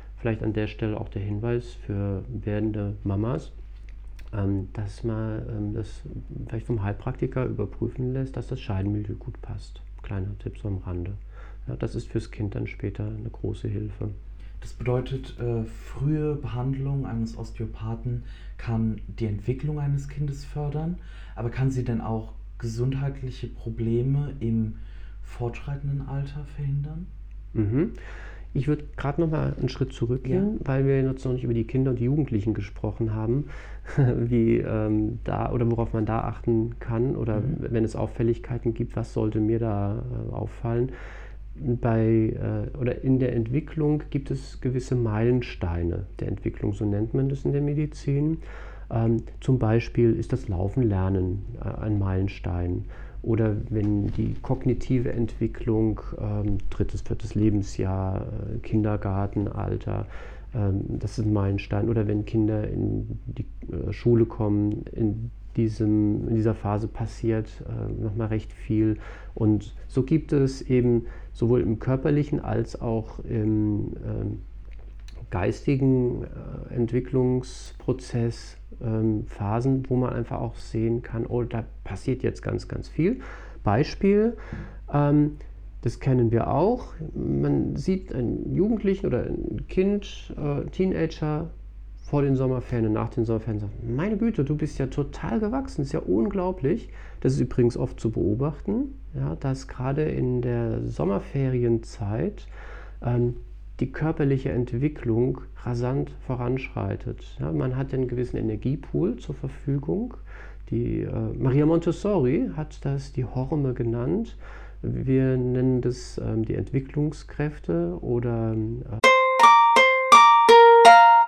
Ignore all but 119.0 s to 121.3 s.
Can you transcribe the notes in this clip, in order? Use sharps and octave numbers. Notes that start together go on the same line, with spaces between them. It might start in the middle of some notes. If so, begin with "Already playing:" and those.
C5
A#5 D6
C5
A#5 D6
A#4
F5 A#5